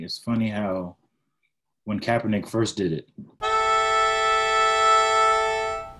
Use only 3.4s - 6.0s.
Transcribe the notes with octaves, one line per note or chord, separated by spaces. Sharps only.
G4 A4 E5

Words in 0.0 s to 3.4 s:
It's funny how when Kaepernick first did it,